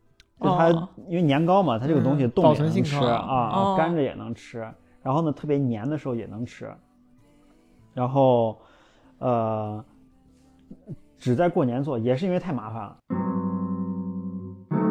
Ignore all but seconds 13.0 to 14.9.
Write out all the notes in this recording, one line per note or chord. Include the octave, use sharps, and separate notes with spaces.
G2 F#3 C4
D#3 F#3 A3 C4